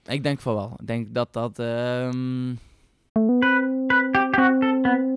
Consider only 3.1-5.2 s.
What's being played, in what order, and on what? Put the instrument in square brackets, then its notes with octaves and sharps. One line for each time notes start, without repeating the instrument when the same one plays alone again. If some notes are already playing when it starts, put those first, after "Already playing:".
[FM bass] A3
B3
[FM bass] C4 [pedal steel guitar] B4
[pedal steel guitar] B4
G4
G4
[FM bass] C4 [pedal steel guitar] F#4
[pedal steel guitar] A4
B3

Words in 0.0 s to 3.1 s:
Ik denk van wel. Ik denk dat dat um,